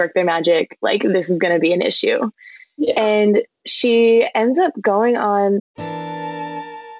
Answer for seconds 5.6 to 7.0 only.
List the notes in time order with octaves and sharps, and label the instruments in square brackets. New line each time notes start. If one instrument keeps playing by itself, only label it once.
[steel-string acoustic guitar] E3 B3 D4 [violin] A#4 A5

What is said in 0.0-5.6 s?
work their magic, like this is going to be an issue. Yeah. And she ends up going on